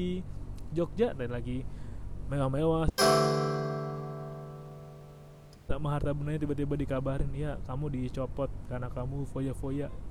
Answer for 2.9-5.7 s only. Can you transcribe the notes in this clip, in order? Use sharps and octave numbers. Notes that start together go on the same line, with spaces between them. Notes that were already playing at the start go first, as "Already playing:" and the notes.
D3 E3 A3 F#4 G4 C5